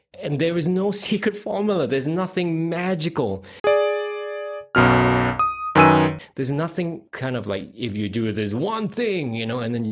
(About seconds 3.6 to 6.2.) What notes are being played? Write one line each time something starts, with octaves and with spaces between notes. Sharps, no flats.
G#4 D5
B1 F#2 B2 F6
D#6
F#2 D#3 B4 G#5 E6 D#7